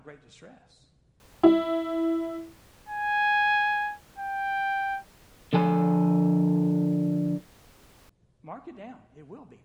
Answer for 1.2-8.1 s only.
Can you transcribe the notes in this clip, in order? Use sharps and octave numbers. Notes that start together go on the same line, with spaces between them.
E4
G#5
G5
D3 F3 A4 G#5